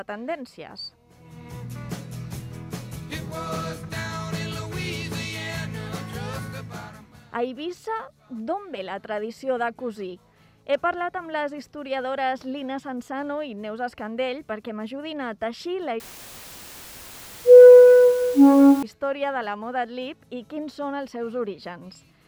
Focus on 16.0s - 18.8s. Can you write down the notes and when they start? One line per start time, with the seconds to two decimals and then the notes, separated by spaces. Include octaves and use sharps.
17.46 B4
18.35 C#4